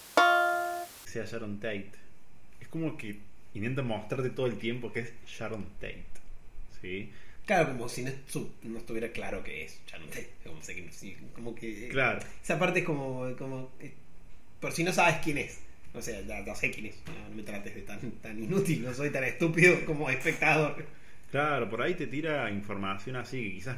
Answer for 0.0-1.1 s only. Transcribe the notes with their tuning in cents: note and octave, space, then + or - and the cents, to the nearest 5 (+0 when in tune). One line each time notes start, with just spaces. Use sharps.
F4 +0 D#5 +5 C#6 +0